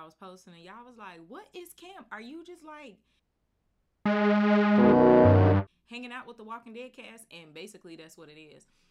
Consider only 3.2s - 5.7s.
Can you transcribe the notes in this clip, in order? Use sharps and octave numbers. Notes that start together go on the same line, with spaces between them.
G#3
F#2 B2 D#3
G2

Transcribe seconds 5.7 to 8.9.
Hanging out with the Walking Dead cast, and basically that's what it is.